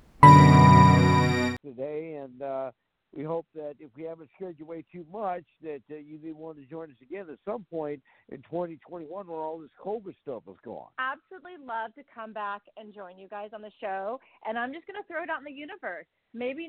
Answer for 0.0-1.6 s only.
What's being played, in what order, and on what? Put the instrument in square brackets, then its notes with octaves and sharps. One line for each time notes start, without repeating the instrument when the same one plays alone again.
[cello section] F#2 [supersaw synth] B2 A#6 D7 [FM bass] D3 [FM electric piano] B5